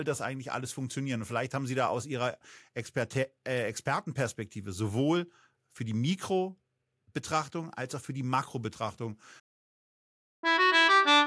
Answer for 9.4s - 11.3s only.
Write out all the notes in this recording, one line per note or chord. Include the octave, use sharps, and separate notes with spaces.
E4
F#4
E4
G4
D4